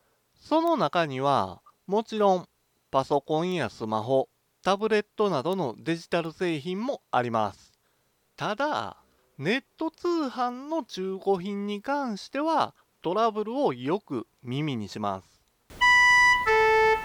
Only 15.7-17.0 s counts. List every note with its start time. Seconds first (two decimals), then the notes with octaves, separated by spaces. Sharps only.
15.81 B5
16.46 A4